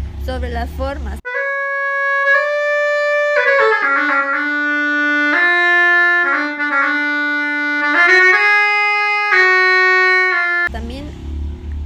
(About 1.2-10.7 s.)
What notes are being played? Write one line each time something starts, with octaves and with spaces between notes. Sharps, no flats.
B4
C#5
C#5
D5
B4
C#5
A4
G#4
C#4
D4
C#4
C#4
D4
F4
C#4
D4
D4
C#4
D4
D4
F4
F#4
F#4
G#4
F#4
F4